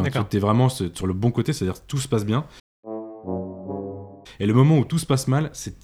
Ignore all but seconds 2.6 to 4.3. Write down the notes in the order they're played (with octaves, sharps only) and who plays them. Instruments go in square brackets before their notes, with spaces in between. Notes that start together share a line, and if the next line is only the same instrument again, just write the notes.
[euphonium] A2
[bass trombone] F#2 [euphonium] A#2
[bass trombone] G2 [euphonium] C#3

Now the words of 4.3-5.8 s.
Et le moment où tout se passe mal,